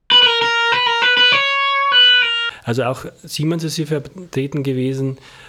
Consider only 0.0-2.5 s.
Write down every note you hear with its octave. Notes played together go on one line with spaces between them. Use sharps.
B4
B4
A#4
A#4
B4
A#4
B4
B4
C#5
B4
A#4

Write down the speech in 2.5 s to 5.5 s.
Also auch Siemens ist hier vertreten gewesen.